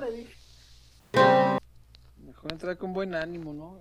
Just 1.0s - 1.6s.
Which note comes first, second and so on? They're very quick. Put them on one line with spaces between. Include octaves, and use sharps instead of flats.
C#3 C4 G3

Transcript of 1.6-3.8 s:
Mejor entrar con buen ánimo, ¿no?